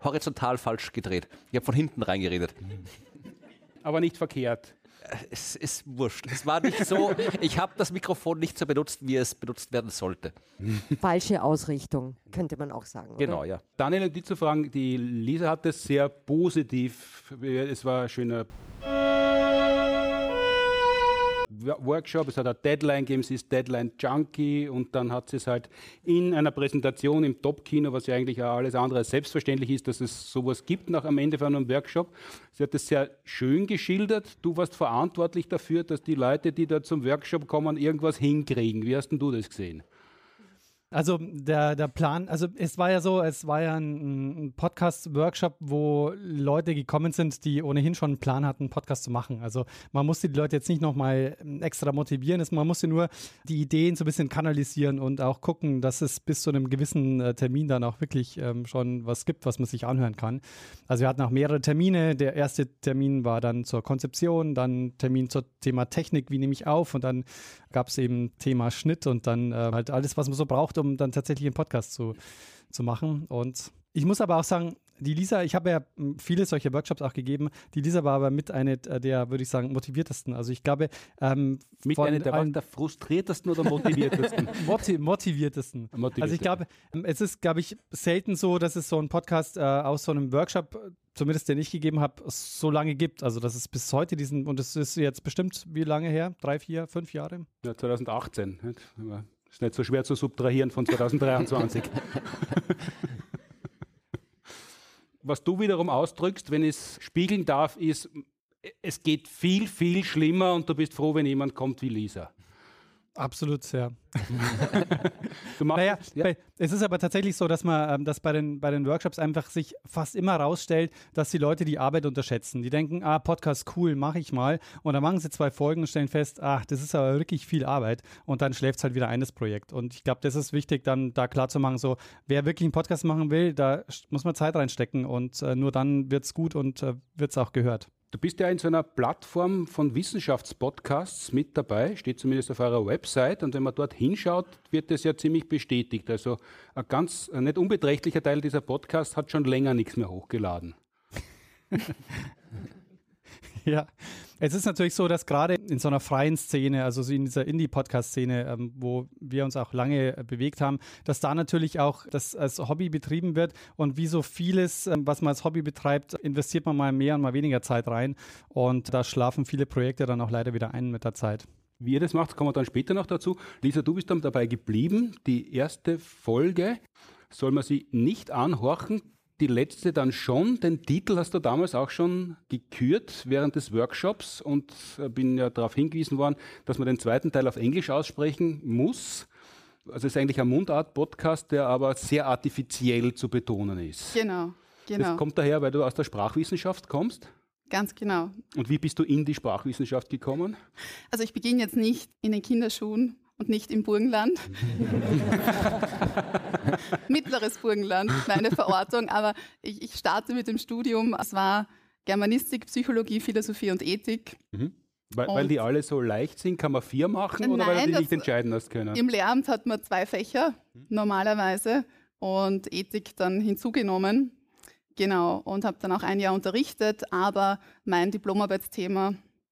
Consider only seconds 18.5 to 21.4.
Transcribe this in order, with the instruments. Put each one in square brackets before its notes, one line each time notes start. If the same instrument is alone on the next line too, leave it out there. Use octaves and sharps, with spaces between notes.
[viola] C#4 E5
B4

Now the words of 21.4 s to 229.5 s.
Workshop, es hat eine Deadline gegeben, sie ist Deadline-Junkie und dann hat sie es halt in einer Präsentation im Top-Kino, was ja eigentlich auch alles andere als selbstverständlich ist, dass es sowas gibt nach am Ende von einem Workshop. Sie hat es sehr schön geschildert. Du warst verantwortlich dafür, dass die Leute, die da zum Workshop kommen, irgendwas hinkriegen. Wie hast denn du das gesehen? Also der, der Plan, also es war ja so, es war ja ein, Podcast-Workshop, wo Leute gekommen sind, die ohnehin schon einen Plan hatten, einen Podcast zu machen. Also man musste die Leute jetzt nicht nochmal extra motivieren, man musste nur die Ideen so ein bisschen kanalisieren und auch gucken, dass es bis zu einem gewissen äh, Termin dann auch wirklich ähm, schon was gibt, was man sich anhören kann. Also wir hatten auch mehrere Termine. Der erste Termin war dann zur Konzeption, dann Termin zum Thema Technik, wie nehme ich auf und dann gab es eben Thema Schnitt und dann äh, halt alles, was man so braucht, um dann tatsächlich einen Podcast zu, zu machen. Und ich muss aber auch sagen, die Lisa, ich habe ja viele solche Workshops auch gegeben. Die Lisa war aber mit einer der, würde ich sagen, motiviertesten. Also ich glaube, ähm, Mit einer der, allen- der frustriertesten oder motiviertesten? Motiv motiviertesten. Motiviertesten. Also ich glaube, ähm, es ist, glaube ich, selten so, dass es so einen Podcast äh, aus so einem Workshop, zumindest den ich gegeben habe, so lange gibt. Also dass es bis heute diesen, und es ist jetzt bestimmt wie lange her? Drei, vier, fünf Jahre? Ja, 2018. Ist nicht so schwer zu subtrahieren von 2023. Was du wiederum ausdrückst, wenn ich es spiegeln darf, ist, es geht viel, viel schlimmer und du bist froh, wenn jemand kommt wie Lisa. Absolut, ja. Du machst Naja, ja, bei, es ist aber tatsächlich so, dass man, ähm, dass bei den, bei den Workshops einfach sich fast immer rausstellt, dass die Leute die Arbeit unterschätzen. Die denken, ah, Podcast cool, mache ich mal. Und dann machen sie zwei Folgen und stellen fest, ach, das ist aber wirklich viel Arbeit. Und dann schläft es halt wieder ein, das Projekt. Und ich glaube, das ist wichtig, dann da klar zu machen, so, wer wirklich einen Podcast machen will, da muss man Zeit reinstecken und äh, nur dann wird's gut und äh, wird's auch gehört. Du bist ja in so einer Plattform von Wissenschaftspodcasts mit dabei, steht zumindest auf eurer Website. Und wenn man dort hinschaut, wird das ja ziemlich bestätigt. Also ein ganz ein nicht unbeträchtlicher Teil dieser Podcasts hat schon länger nichts mehr hochgeladen. Ja, es ist natürlich so, dass gerade in so einer freien Szene, also so in dieser Indie-Podcast-Szene, ähm, wo wir uns auch lange äh, bewegt haben, dass da natürlich auch das als Hobby betrieben wird und wie so vieles, ähm, was man als Hobby betreibt, investiert man mal mehr und mal weniger Zeit rein und da schlafen viele Projekte dann auch leider wieder ein mit der Zeit. Wie ihr das macht, kommen wir dann später noch dazu. Lisa, du bist dann dabei geblieben. Die erste Folge soll man sie nicht anhorchen. Die letzte dann schon. Den Titel hast du damals auch schon gekürt während des Workshops und äh, bin ja darauf hingewiesen worden, dass man den zweiten Teil auf Englisch aussprechen muss. Also es ist eigentlich ein Mundart-Podcast, der aber sehr artifiziell zu betonen ist. Genau, genau. Das kommt daher, weil du aus der Sprachwissenschaft kommst. Ganz genau. Und wie bist du in die Sprachwissenschaft gekommen? Also ich beginne jetzt nicht in den Kinderschuhen und nicht im Burgenland. Mittleres Burgenland, meine Verortung, aber ich, ich starte mit dem Studium. Es war Germanistik, Psychologie, Philosophie und Ethik. Weil, weil Und- die alle so leicht sind, kann man vier machen oder weil du Nein, die nicht entscheiden hast können? Im Lehramt hat man zwei Fächer normalerweise und Ethik dann hinzugenommen. Genau, und habe dann auch ein Jahr unterrichtet, aber mein Diplomarbeitsthema